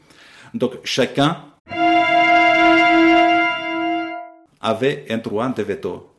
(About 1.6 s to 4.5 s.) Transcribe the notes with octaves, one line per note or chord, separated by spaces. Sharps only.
E4 F5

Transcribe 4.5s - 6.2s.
avait un droit de veto.